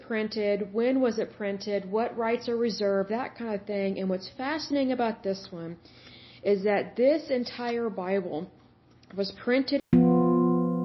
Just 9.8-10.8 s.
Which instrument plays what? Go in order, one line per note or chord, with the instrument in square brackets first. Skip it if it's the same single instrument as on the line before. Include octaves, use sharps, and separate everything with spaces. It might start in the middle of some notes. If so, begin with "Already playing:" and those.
[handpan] F3 B3 F4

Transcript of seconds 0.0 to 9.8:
printed? When was it printed? What rights are reserved? That kind of thing. And what's fascinating about this one is that this entire Bible was printed